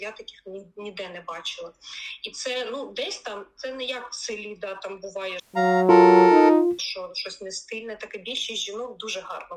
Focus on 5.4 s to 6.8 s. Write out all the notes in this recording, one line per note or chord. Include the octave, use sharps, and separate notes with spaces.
F#3 F5 A#5
F4 A4 A#4
D#4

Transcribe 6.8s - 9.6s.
що щось не стильне. Таке більшість жінок дуже гарно